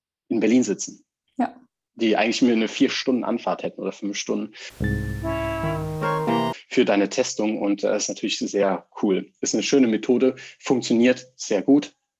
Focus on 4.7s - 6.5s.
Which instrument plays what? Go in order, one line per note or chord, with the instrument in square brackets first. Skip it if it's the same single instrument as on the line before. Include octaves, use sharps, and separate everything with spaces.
[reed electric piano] C2 G#2 A6
[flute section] C#4 E4
[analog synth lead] D#3
[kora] C4 A#4 C5 [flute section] C#5 C#6 F6
[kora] C3 E3 C4 [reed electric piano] A#3 [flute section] A#5 C6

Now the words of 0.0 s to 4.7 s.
in Berlin sitzen. Ja. Die eigentlich mir eine vier Stunden Anfahrt hätten oder fünf Stunden